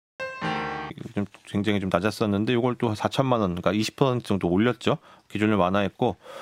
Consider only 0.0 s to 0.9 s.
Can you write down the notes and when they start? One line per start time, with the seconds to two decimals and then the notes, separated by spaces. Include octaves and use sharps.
0.20 C5
0.42 D2 D#3 G4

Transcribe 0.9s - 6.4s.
좀 굉장히 좀 낮았었는데 이걸 또 4천만 원, 그러니까 20% 정도 올렸죠. 기준을 완화했고